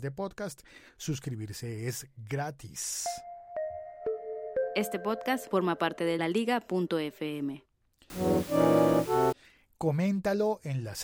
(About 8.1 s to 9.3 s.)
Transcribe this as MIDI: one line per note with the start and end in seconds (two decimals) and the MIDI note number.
8.11 8.38 40
8.11 8.38 43
8.11 8.38 54
8.50 8.99 46
8.50 8.99 52
8.50 8.99 61
8.50 8.99 63
8.50 8.99 74
9.07 9.29 48
9.07 9.29 66
9.07 9.29 69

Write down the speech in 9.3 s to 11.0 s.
coméntalo en las